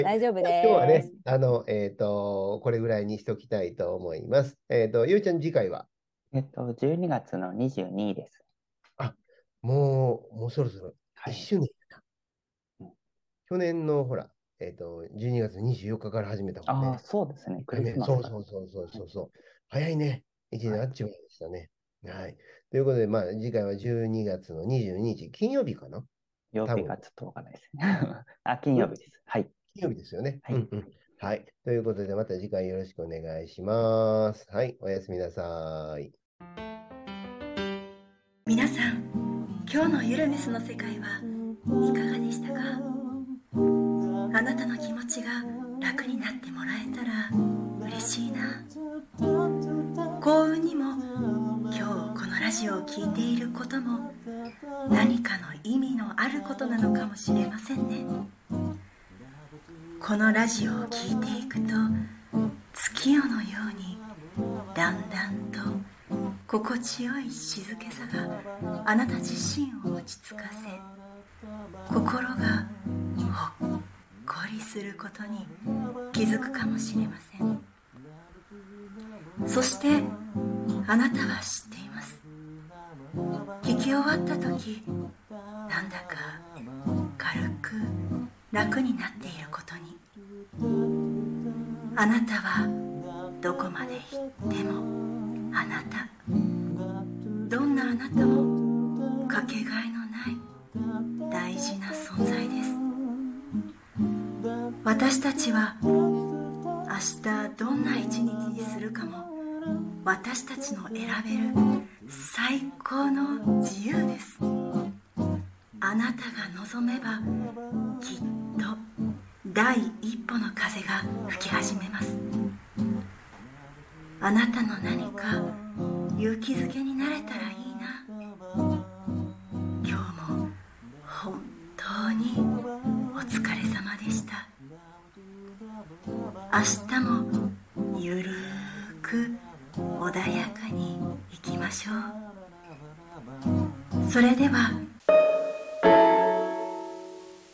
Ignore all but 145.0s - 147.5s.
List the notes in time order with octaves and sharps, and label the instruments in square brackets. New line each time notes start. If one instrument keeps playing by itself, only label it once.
[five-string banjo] D#5
F#3 E4 A4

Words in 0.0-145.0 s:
大丈夫今日はです。、ねあの、えっと、これぐらいにしときたいと思います。えっと、ゆうちゃん、次回は？えっと、12月の22です。もう、もうそろそろ1はい。周年やう。なん 去年の、ほら、えっと、12月24日から始めたもんああ、ね。そうですね。クリねスマスだ。そうそうそうそうそうそう。早いね。1年あっちまいでしたね。はい。ということで、まあ、次回は12月の22日、金曜日かな？曜日がちょっとわかんないですね。あ、金曜日です。はい。金曜日ですよね。はいうんうん。はい。ということで、また次回よろしくお願いします。はい。おやすみなさい。皆さん今日のゆるメスの世界はいかがでしたか？あなたの気持ちが楽になってもらえたら嬉しいな幸運にも今日このラジオを聴いていることも何かの意味のあることなのかもしれませんね。このラジオを聴いていくと月夜のようにだんだんと心地よい静けさがあなた自身を落ち着かせ心がほっこりすることに気づくかもしれません。そしてあなたは知っています。聞き終わった時なんだか軽く楽になっていることに。あなたはどこまで行ってもあなた。どんなあなたもかけがえのない大事な存在です。私たちは明日どんな一日にするかも。私たちの選べる最高の自由です。あなたが望めばきっと第一歩の風が吹き始めます。あなたの何か勇気づけになれたら明日もゆるーく穏やかにいきましょう。それでは